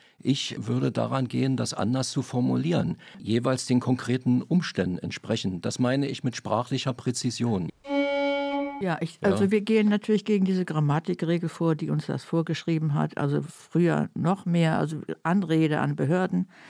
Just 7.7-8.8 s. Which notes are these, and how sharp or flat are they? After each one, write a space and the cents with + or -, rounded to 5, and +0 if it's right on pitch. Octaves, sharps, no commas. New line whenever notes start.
C#4 +30